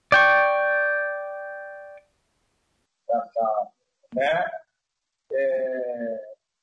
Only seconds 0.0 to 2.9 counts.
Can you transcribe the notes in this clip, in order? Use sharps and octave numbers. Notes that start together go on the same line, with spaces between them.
D5 G5 C#6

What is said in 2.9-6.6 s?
essa, né? É,